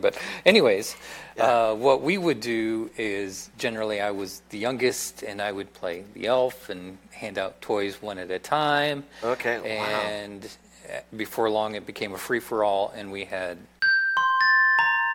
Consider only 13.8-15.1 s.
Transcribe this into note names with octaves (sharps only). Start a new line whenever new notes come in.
G6
C6
A6
A#5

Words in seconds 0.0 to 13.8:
But anyways, uh, what we would do is generally I was the youngest, and I would play the elf and hand out toys one at a time. Okay, wow. And uh, before long, it became a free for all, and we had.